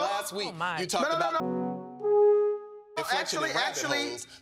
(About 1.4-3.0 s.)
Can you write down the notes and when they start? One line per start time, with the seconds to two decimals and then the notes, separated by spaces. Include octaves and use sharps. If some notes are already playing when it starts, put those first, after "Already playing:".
Already playing: C#3 F#3 B3
1.59 F#4
2.01 G#4